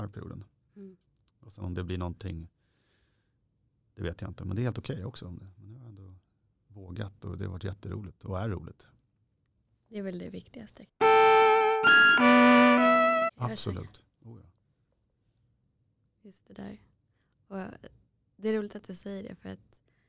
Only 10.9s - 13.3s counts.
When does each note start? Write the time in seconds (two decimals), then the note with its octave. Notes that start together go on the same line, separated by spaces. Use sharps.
11.01 A4 G5
11.84 F6 G#6
12.21 B3 D5
12.81 E5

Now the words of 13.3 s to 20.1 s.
Absolut. Oh ja. Just det där. Och det är roligt att du säger det för att